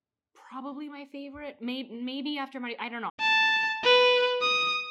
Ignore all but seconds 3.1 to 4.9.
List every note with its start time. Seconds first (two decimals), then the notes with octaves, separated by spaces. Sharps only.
3.20 A5
3.84 B4
4.41 D#6